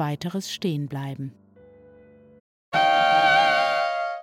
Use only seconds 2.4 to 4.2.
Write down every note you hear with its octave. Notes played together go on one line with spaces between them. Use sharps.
C#5 D#5 F5 G5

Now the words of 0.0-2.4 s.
weiteres stehen bleiben.